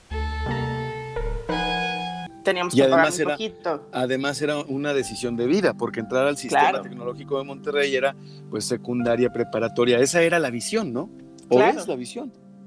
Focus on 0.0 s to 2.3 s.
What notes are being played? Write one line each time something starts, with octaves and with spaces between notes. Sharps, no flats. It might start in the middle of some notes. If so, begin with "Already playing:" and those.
D2 A4
C3 G3 A#3 A#5
D1 A#4
F3 D#4 A#4 B4 F#5 G#5